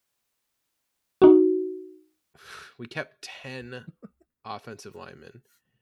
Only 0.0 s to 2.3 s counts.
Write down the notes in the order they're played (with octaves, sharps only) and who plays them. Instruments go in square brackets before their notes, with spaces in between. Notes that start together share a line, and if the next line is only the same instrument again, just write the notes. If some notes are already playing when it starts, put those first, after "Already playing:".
[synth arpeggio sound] D#4 F#4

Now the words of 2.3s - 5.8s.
we kept 10 offensive linemen.